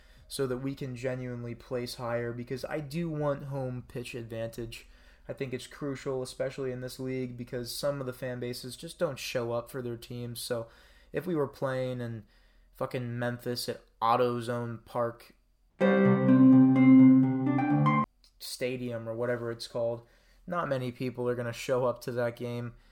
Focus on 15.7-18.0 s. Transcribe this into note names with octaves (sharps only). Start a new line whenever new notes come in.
G3 C5
C3
C4
C3
C4
C3
C3
D4
G5
D2
C6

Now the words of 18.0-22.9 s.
Stadium or whatever it's called, not many people are going to show up to that game,